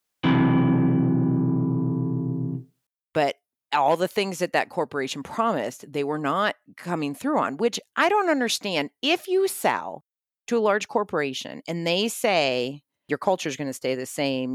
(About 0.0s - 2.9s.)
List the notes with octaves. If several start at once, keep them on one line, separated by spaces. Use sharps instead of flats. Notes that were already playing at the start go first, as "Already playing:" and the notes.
B1 C3 E3